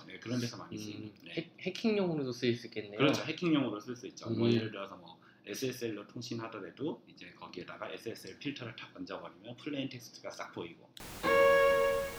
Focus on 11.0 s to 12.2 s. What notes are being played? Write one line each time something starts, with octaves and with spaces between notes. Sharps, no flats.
A#4 C#5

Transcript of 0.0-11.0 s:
네, 그런 데서 많이 쓰이는. 음, 네. 해, 해킹용으로도 쓰일 수 있겠네요. 그렇죠. 해킹용으로 쓸 수 있죠. 뭐 음. 예를 들어서 뭐 SSL로 통신하더라도 이제 거기에다가 SSL 필터를 탁 얹어버리면 plain text가 싹 보이고.